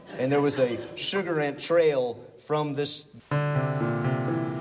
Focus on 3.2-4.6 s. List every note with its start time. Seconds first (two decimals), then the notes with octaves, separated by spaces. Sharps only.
3.31 D3
3.55 C3
3.81 A#2
4.04 C3
4.28 E3